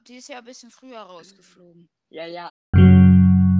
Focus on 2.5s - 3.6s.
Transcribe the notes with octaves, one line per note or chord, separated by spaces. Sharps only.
F#2 C#3 F#3